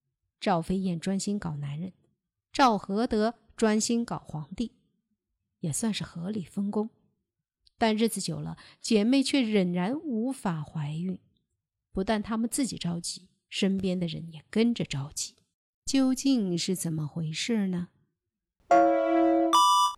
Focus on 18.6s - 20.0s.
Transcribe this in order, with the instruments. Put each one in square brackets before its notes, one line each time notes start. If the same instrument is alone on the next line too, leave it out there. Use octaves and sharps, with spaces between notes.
[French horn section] E4 [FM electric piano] C#5 F5
[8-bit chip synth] B5 D6